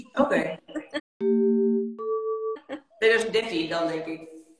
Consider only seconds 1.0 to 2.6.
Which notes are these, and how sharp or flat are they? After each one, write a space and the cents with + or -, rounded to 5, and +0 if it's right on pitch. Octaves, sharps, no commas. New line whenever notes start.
A#3 -45 G4 +0
A4 +0 D6 -35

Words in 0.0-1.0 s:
Oké.